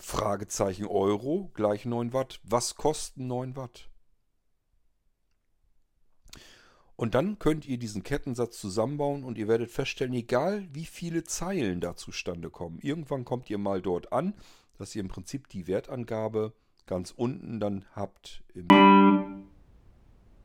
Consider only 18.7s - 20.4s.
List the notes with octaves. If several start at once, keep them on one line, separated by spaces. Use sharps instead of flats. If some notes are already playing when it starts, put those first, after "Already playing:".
Already playing: G3 D4 B5